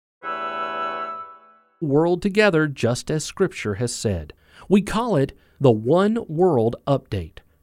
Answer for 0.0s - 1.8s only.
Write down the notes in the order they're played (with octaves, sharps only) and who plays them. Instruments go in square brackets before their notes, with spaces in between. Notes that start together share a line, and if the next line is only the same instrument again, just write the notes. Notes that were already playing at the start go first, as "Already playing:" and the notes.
[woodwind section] E2 G2 A3 B4 C#5 E6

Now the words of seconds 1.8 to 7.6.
world together just as Scripture has said. We call it the One World Update.